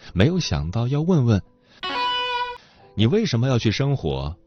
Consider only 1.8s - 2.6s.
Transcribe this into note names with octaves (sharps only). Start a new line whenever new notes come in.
F#4
C#4
B4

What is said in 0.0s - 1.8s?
没有想到要问问